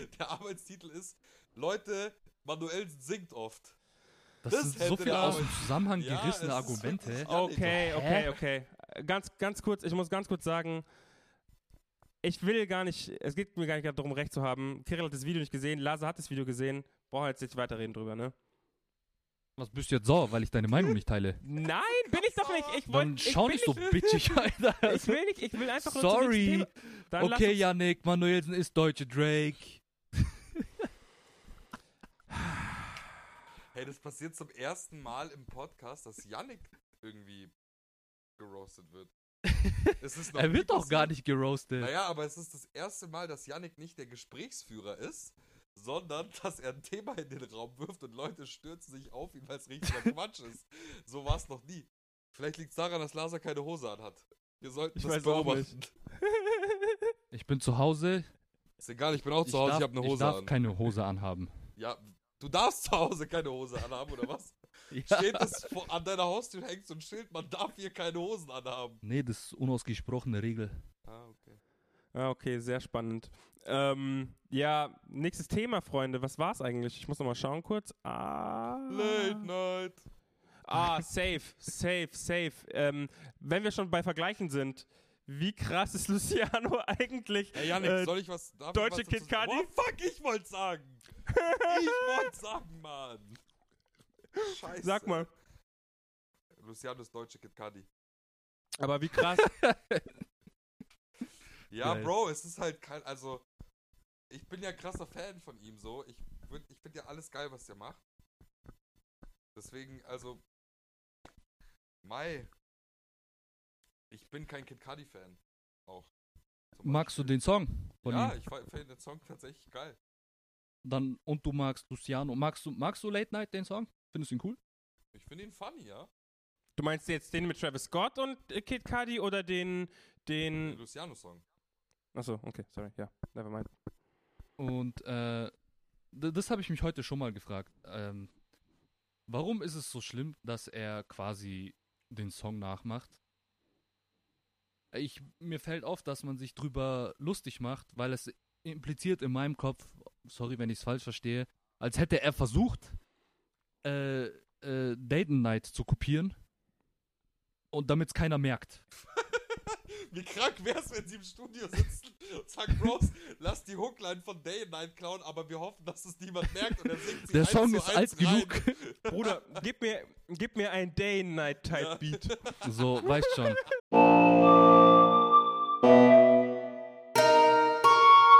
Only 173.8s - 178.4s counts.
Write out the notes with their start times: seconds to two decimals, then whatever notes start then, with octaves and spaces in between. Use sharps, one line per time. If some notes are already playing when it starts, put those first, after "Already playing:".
173.93 A#1 A5
174.42 D6
175.83 B2 E5
177.15 D#4 A#4
177.84 A#4 C#6